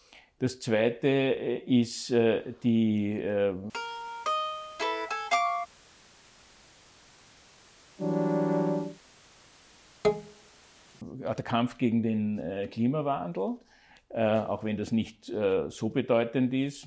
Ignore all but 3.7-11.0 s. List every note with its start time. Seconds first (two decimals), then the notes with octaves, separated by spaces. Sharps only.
3.75 A#4
4.26 D#5
4.80 E4 A4 B4
5.10 A4 G#5
5.31 F5 C#6 D6
8.01 E3 F#3 G3 D4
10.05 G#3